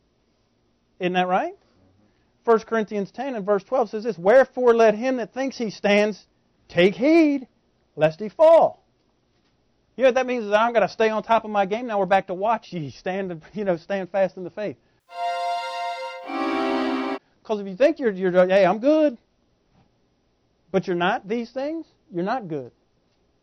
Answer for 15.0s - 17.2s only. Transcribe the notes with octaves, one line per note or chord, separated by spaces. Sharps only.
C5 F5 A#5
C4 C#4 D#4 E4 G4 F#5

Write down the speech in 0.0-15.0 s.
Isn't that right? 1 Corinthians 10 and verse 12 says this, Wherefore let him that thinks he stands take heed, lest he fall. You know what that means is I'm going to stay on top of my game. Now we're back to watch ye stand, you know, stand fast in the faith.